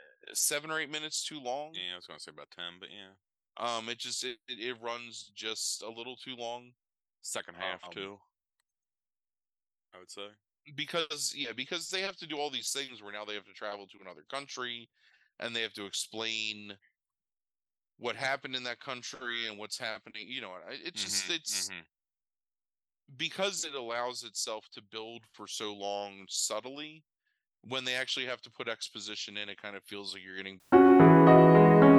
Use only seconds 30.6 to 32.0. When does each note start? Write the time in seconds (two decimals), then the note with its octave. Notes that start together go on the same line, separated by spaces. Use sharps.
30.72 C#4 F#4
30.99 E3 G#4
31.27 F#4 D#5
31.55 G#3
31.82 C#4